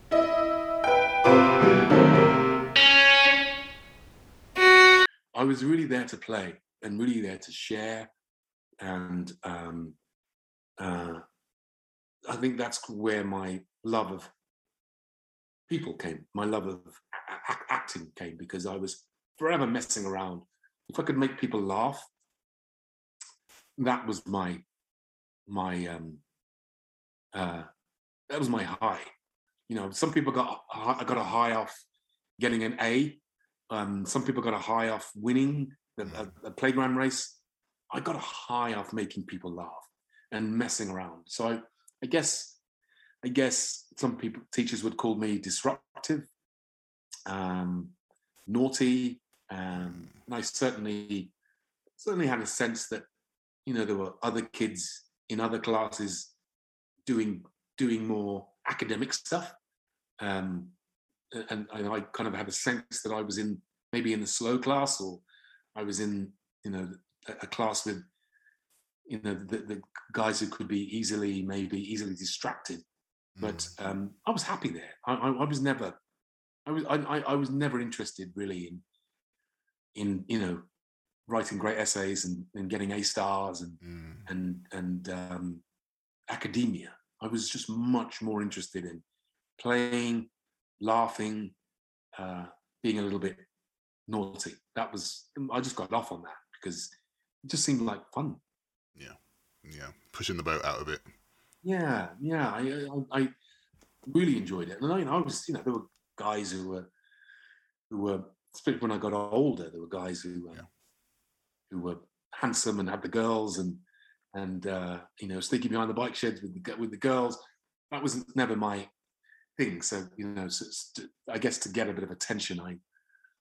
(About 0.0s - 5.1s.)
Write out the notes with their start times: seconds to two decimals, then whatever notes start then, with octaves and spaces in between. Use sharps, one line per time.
0.11 E4 D#5
0.84 B4 G5
1.24 C3 C4 F4 B4 D6
1.60 B2 E3 G3
1.89 C3 D#3 F#3 A3 A#3 C4
2.13 C3 A#3
2.76 C#4
4.58 F#4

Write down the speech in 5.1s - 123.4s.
I was really there to play and really there to share. And um, uh, I think that's where my love of people came, my love of acting came, because I was forever messing around. If I could make people laugh, that was my my um, uh, that was my high. You know, some people got I got a high off getting an A. Um, some people got a high off winning a, a, a playground race. I got a high off making people laugh and messing around. So I, I guess, I guess some people teachers would call me disruptive, um, naughty, um, and I certainly certainly had a sense that you know there were other kids in other classes doing doing more academic stuff. Um, and, and I kind of had a sense that I was in maybe in the slow class or I was in you know a, a class with you know the, the, guys who could be easily maybe easily distracted. But Mm. um, I was happy there. I, I, I was never I was I, I I was never interested really in in you know writing great essays and, and getting A stars and Mm. and and um, academia. I was just much more interested in playing, laughing, uh, being a little bit naughty. That was I just got off on that because it just seemed like fun. Yeah. Yeah. Pushing the boat out of it. Yeah, yeah. I I, I really enjoyed it, and I, I was you know there were guys who were who were especially when I got older. There were guys who um, Yeah. who were handsome and had the girls and and uh, you know sneaking behind the bike sheds with the with the girls. That was never my thing. So you know, so I guess to get a bit of attention, I